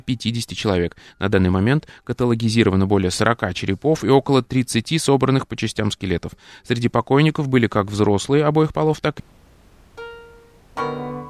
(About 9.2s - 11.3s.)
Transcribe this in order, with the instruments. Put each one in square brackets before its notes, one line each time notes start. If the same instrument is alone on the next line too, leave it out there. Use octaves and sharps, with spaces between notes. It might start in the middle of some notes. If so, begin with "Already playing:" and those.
[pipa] A#4
[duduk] D3 [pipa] D#3 F#3 A#4 [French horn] B3 [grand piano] B5 C#6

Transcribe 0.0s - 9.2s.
50 человек. На данный момент каталогизировано более 40 черепов и около 30 собранных по частям скелетов. Среди покойников были как взрослые обоих полов, так